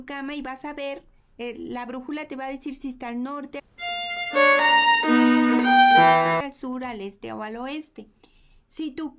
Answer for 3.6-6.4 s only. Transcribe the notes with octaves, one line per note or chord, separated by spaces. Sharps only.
F5
D4 C#5
A#5
B3 D#4
G5
E3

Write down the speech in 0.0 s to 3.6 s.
cama y vas a ver, eh, la brújula te va a decir si está al norte,